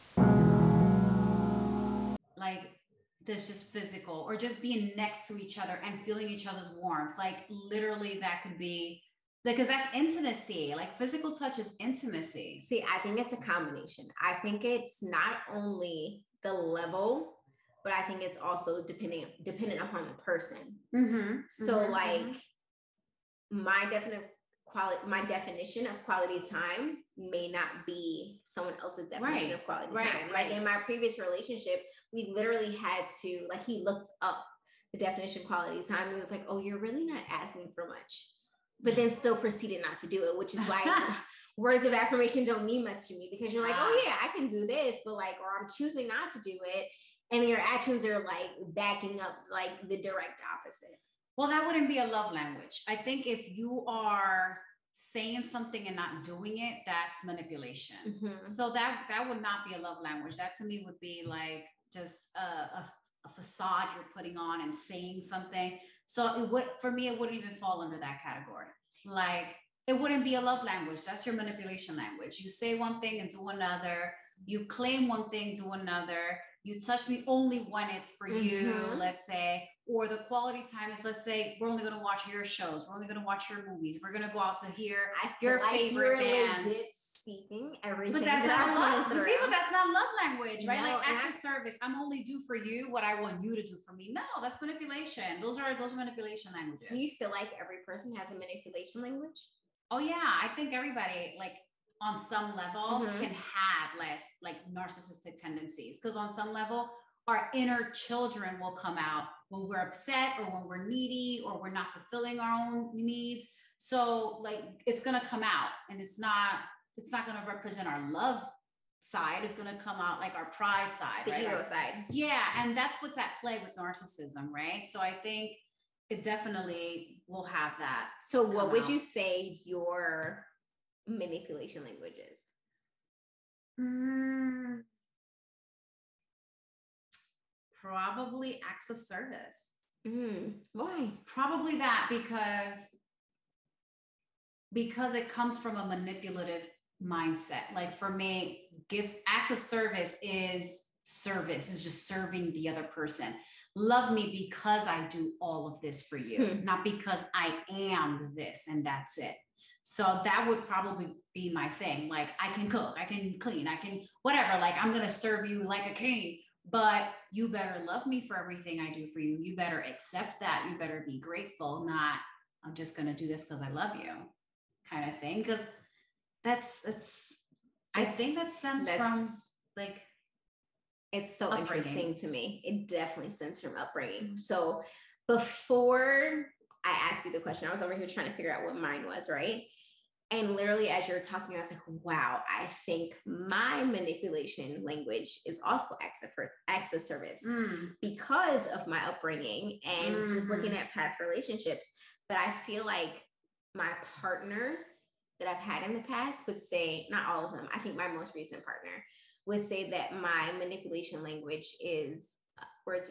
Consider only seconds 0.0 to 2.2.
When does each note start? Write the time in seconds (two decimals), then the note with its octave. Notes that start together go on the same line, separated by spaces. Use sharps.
0.17 C#2 B2 F#3 G#3
0.39 E3
0.60 E3
0.74 E3
0.81 F#3